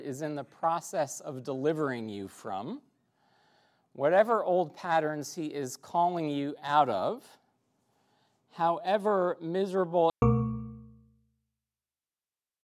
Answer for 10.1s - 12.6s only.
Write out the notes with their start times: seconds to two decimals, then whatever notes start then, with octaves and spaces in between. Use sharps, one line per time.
10.22 C#2 B2 A3 A#4 C#6 D6